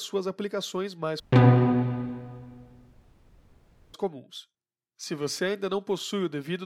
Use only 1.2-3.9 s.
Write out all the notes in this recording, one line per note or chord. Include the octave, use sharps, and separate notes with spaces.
B2 B3